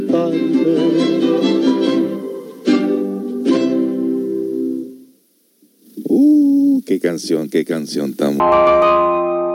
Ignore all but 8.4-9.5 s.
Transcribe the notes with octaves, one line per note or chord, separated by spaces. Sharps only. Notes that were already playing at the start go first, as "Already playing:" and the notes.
Already playing: F3 G#3 C4 C6
D6
D6
D#6